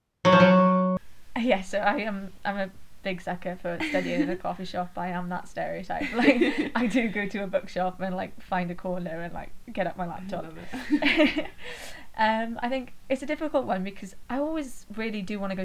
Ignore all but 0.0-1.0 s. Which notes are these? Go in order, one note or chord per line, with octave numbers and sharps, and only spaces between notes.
F#3
F3
F#3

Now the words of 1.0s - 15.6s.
Yeah, so I am. I'm a big sucker for studying in a coffee shop. I am that stereotype. Like I do go to a bookshop and like find a corner and like get up my I laptop. it. um, I think it's a difficult one because I always really do want to go